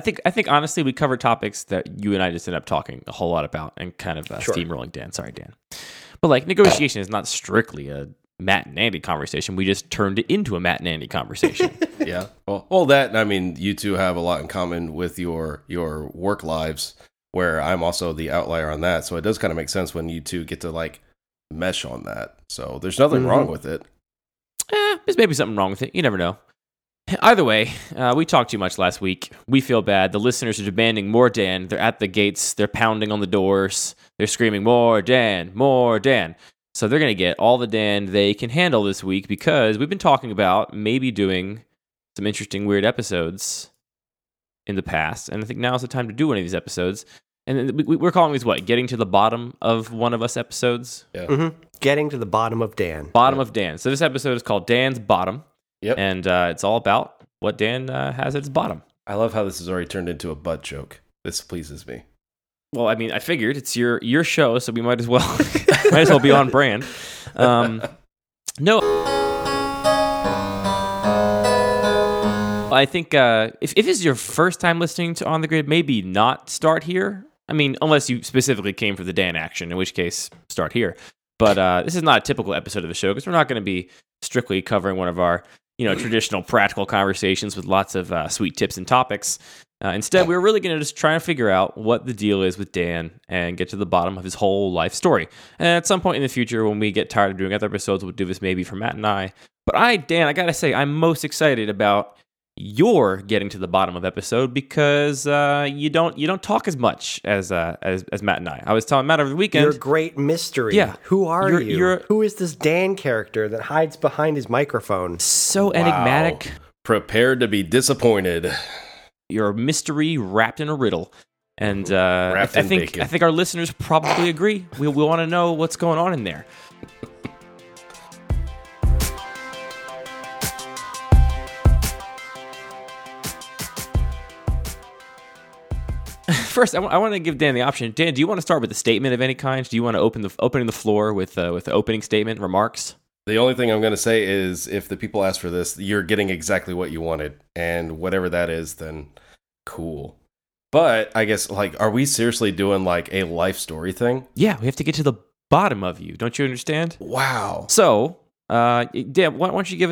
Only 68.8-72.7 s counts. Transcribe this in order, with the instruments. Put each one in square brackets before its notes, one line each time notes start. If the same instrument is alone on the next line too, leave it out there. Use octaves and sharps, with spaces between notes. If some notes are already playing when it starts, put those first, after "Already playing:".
Already playing: [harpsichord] E2 G#4
C#4
C#4
C#4 D#5
G2
G3
G#2
B3 E5
G#3
G#2